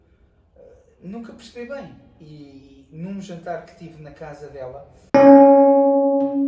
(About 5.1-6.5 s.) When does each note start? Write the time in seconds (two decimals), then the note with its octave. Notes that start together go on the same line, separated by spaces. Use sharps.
5.15 C#4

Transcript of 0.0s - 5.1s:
eh, nunca percebi bem. E num jantar que tive na casa dela,